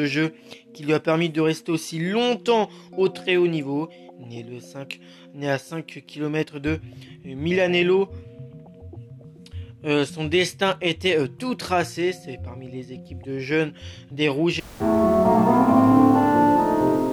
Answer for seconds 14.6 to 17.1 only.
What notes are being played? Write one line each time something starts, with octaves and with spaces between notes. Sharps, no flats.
E2 A3
F#3
B1 A#3
A3
A#3 B3
C4
A1
D3
A#3 D4
F3
A3 D#4
C3